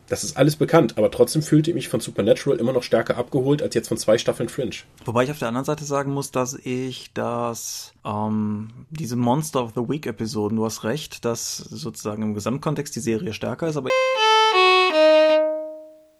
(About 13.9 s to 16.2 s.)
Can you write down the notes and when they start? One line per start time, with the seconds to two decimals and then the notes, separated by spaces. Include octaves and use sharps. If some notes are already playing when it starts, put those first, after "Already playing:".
Already playing: C5
14.17 A4
14.54 F#4
14.92 D#4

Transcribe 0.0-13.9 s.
Das ist alles bekannt, aber trotzdem fühlte ich mich von Supernatural immer noch stärker abgeholt als jetzt von zwei Staffeln Fringe. Wobei ich auf der anderen Seite sagen muss, dass ich das, ähm, diese Monster of the Week Episoden, du hast recht, dass sozusagen im Gesamtkontext die Serie stärker ist, aber